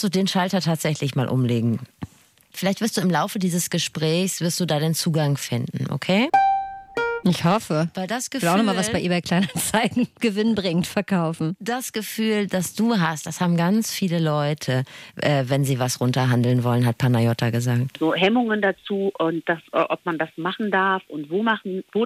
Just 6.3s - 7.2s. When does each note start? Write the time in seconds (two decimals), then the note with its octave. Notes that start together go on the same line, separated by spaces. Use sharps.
6.34 G5
6.97 A#4